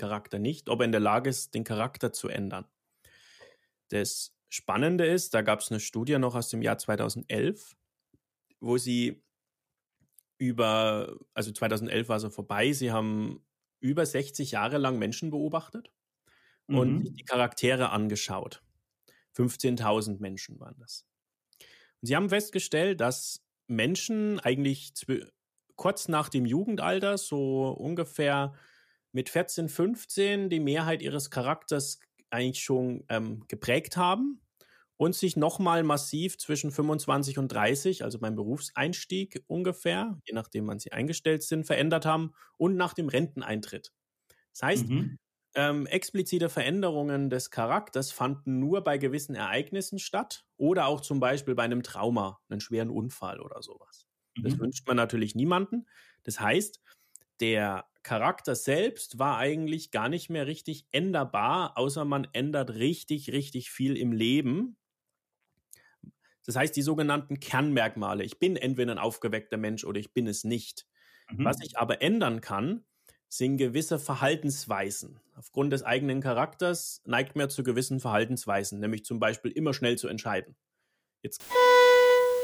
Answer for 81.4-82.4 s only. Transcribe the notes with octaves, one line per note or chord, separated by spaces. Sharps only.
B4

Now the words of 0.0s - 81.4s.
Charakter nicht, ob er in der Lage ist, den Charakter zu ändern. Das Spannende ist, da gab es eine Studie noch aus dem Jahr 2011, wo sie über, also 2011 war sie vorbei, sie haben über 60 Jahre lang Menschen beobachtet mhm. und die Charaktere angeschaut. 15.000 Menschen waren das. Und sie haben festgestellt, dass Menschen eigentlich kurz nach dem Jugendalter, so ungefähr mit 14, 15, die Mehrheit ihres Charakters eigentlich schon ähm, geprägt haben und sich nochmal massiv zwischen 25 und 30, also beim Berufseinstieg ungefähr, je nachdem wann sie eingestellt sind, verändert haben und nach dem Renteneintritt. Das heißt, mhm ähm, explizite Veränderungen des Charakters fanden nur bei gewissen Ereignissen statt oder auch zum Beispiel bei einem Trauma, einem schweren Unfall oder sowas. Mhm. Das wünscht man natürlich niemanden. Das heißt, der Charakter selbst war eigentlich gar nicht mehr richtig änderbar, außer man ändert richtig, richtig viel im Leben. Das heißt, die sogenannten Kernmerkmale. Ich bin entweder ein aufgeweckter Mensch oder ich bin es nicht. Mhm. Was ich aber ändern kann, sind gewisse Verhaltensweisen. Aufgrund des eigenen Charakters neigt man zu gewissen Verhaltensweisen, nämlich zum Beispiel immer schnell zu entscheiden. Jetzt